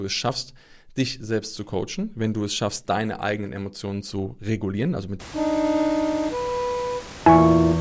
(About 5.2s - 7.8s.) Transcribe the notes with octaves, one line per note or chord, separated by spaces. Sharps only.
D4 D#4
B4
E2 A#2 E4 G#5 C#6 B6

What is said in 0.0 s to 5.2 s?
es schaffst, dich selbst zu coachen, wenn du es schaffst, deine eigenen Emotionen zu regulieren, also mit